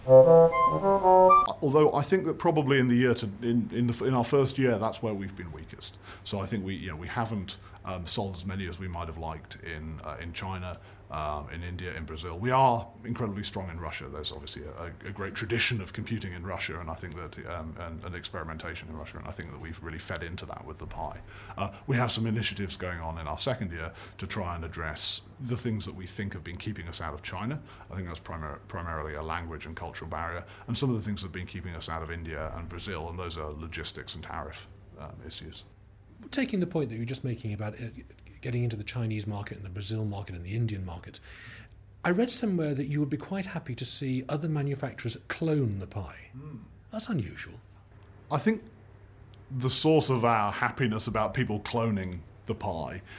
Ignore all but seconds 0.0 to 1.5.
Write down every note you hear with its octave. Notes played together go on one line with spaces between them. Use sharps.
C3
E3
C6
D#2
G3
F#3
D6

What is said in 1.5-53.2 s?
although I think that probably in the year to in in, the, in, our first year, that's where we've been weakest. So I think we you know we haven't um, sold as many as we might have liked in uh, in China um, in India, in Brazil. We are incredibly strong in Russia. There's obviously a, a great tradition of computing in Russia, and I think that um, and, and, experimentation in Russia, and I think that we've really fed into that with the Pi. Uh, we have some initiatives going on in our second year to try and address the things that we think have been keeping us out of China. I think that's primar- primarily a language and cultural barrier, and some of the things that have been keeping us out of India and Brazil, and those are logistics and tariff um, issues. Taking the point that you're just making about getting into the Chinese market and the Brazil market and the Indian market. I read somewhere that you would be quite happy to see other manufacturers clone the Pi. Mm. That's unusual. I think the source of our happiness about people cloning the Pi